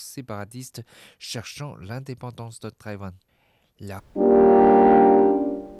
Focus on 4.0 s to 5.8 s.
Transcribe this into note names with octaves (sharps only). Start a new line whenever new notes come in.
G3 A#3 C#4 D4 F4 G4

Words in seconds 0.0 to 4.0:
séparatistes cherchant l'indépendance de Taïwan. La